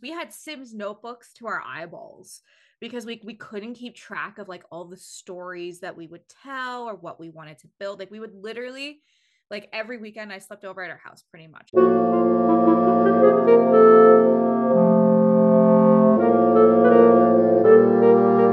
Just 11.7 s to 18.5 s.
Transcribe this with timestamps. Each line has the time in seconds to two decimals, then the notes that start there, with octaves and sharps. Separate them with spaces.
11.74 A2 F3 A#3 F#4
12.11 F4
12.48 E4
12.67 E4
12.85 F#4
13.04 G4
13.22 C3 F3 A#3 G#4
13.46 A#4
13.70 A4
14.69 C3 F3 A3
16.17 A2 F3 A#3 A#4
16.53 A4
16.83 B4
16.90 A#4
17.63 A#2 G3 A#3 A4
18.01 A#4
18.38 A#4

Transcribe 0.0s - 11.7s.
We had Sims notebooks to our eyeballs because we we couldn't keep track of like all the stories that we would tell or what we wanted to build. Like we would literally like every weekend I slept over at our house pretty much.